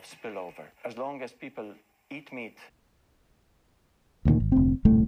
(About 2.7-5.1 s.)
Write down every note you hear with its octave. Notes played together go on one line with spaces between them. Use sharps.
D2 G2 A#2 D#3
G#1
F1 D2 C4
D#1 C2 A2 A3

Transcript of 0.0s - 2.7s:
spillover. As long as people eat meat,